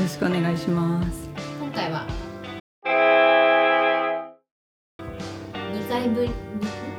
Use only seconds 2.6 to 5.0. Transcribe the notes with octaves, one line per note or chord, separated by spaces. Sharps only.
E3 C4 E4 G#4 E5